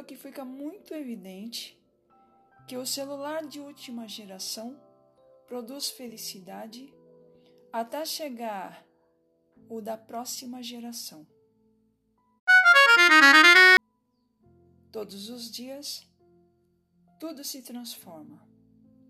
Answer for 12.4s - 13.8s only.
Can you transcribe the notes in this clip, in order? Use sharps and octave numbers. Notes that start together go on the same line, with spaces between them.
F#5
F5
C#5
A#4
F4
D#4
C#4
D#4
F4
F#4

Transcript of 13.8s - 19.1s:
Todos os dias, tudo se transforma.